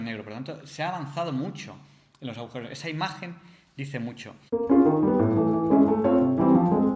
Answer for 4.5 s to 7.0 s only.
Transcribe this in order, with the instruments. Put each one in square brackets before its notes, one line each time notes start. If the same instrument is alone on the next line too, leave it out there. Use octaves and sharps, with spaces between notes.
[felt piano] A#3
C#4 F4 G#4
D#3
G3 B3
A2
E3 A3
E3
G#3 C#4 E4 G#4
A3
C4 F4 A4 C#5
C3
E3 G3 C4
F3
G#3 C4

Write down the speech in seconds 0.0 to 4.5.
negro, por lo tanto, se ha avanzado mucho los agujeros. Esa imagen dice mucho.